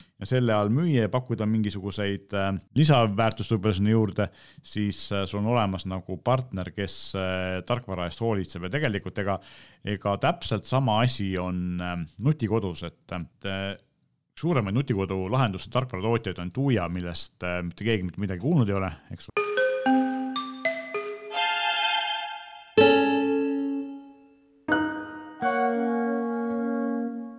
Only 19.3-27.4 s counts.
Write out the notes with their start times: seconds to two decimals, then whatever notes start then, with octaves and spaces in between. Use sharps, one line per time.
19.37 G#4
19.57 C5
19.86 C4
20.36 D6
20.65 E5
20.94 G#4
21.33 F5 G#5 A5 G6
22.77 C#4 A4
24.68 D#4 F#6
25.42 A#3 C#5 F#5
25.76 C#4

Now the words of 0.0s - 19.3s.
ja selle all müüa ja pakkuda mingisuguseid äh, lisaväärtust võib-olla sinna juurde siis äh, sul on olemas nagu partner, kes äh, tarkvara eest hoolitseb ja tegelikult ega, ega täpselt sama asi on äh, nutikodus, et suuremaid nutikodu lahenduste tarkvaratootjaid on Tuia, millest mitte keegi mitte midagi kuulnud ei ole, eks